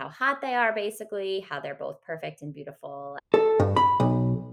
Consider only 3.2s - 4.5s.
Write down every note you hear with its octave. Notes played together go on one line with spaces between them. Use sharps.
A4
G2
B5
B1